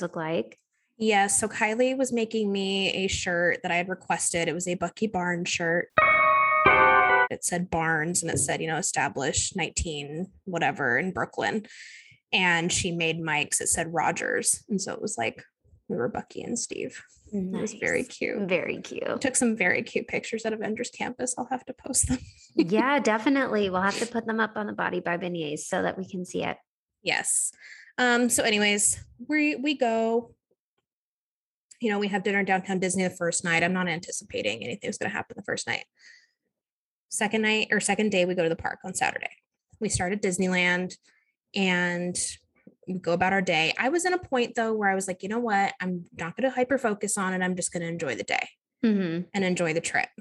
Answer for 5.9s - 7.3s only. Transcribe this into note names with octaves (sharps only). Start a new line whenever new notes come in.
D#5 C#6
G4 C5 F#5 A5
B4